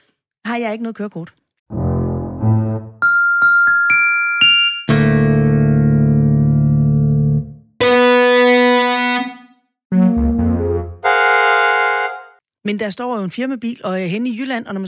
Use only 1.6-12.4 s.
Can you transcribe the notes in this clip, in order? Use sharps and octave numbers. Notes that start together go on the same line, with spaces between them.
F1
A2
F6
F6
G#6
D7
F7
D2 A2 A3 A#3
B3 B4
F#3 A#3
C#2
F2
G#4
G#4 A#4 C5 F5 F#5